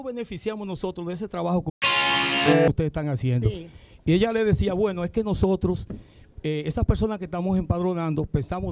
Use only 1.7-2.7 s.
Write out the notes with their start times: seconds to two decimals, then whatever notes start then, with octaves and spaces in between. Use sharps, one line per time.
1.84 C#4 F4
2.45 D3 E3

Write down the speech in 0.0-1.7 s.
beneficiamos nosotros de ese trabajo que